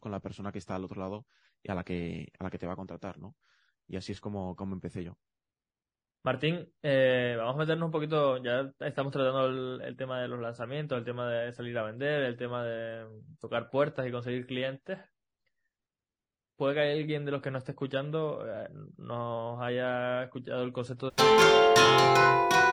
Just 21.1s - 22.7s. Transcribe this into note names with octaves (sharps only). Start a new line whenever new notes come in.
A3 C4 G4 A4
F4 G4 C#5 F5
C3 F4 G#5
C4
B4
F#4 B4